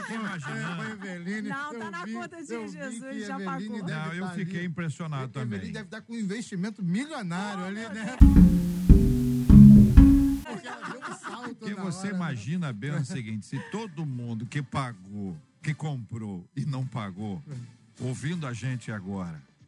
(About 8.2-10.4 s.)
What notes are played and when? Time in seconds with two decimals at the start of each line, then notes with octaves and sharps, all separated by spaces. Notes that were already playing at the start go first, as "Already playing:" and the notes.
8.21 C#4
8.36 F3
8.89 C3 B3
9.50 C#3 G#3
9.76 B2
9.97 C#4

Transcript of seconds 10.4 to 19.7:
Porque ela deu um salto Porque você hora, né? imagina bem o seguinte: se todo mundo que pagou, que comprou e não pagou, ouvindo a gente agora,